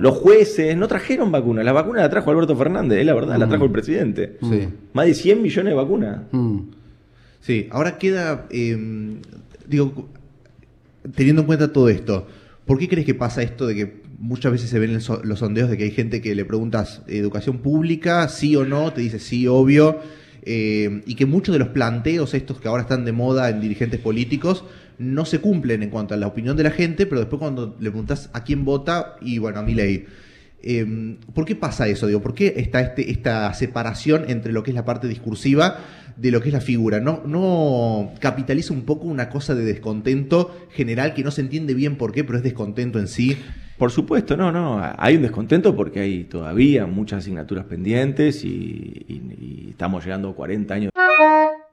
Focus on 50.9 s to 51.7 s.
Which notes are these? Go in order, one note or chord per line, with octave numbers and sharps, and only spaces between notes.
F#4
D#5
D#4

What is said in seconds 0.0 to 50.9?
Los jueces no trajeron vacunas. La vacuna la trajo Alberto Fernández, es la verdad, la trajo el presidente. Sí. Más de 100 millones de vacunas. Mm. Sí, ahora queda, eh, digo, teniendo en cuenta todo esto, ¿por qué crees que pasa esto de que muchas veces se ven los sondeos de que hay gente que le preguntas educación pública, sí o no, te dice sí, obvio, eh, y que muchos de los planteos estos que ahora están de moda en dirigentes políticos no se cumplen en cuanto a la opinión de la gente, pero después cuando le preguntas a quién vota, y bueno, a mi ley. Eh, ¿Por qué pasa eso? Digo, ¿Por qué está este, esta separación entre lo que es la parte discursiva de lo que es la figura? ¿No, ¿No capitaliza un poco una cosa de descontento general que no se entiende bien por qué, pero es descontento en sí? Por supuesto, no, no. Hay un descontento porque hay todavía muchas asignaturas pendientes y, estamos llegando a 40 años